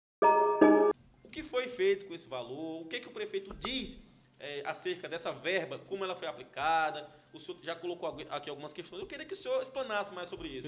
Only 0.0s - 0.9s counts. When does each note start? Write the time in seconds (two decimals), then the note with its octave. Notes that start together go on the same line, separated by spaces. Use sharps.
0.22 G#4 D#5 A#5
0.61 D#4 G#4 D#5 G#5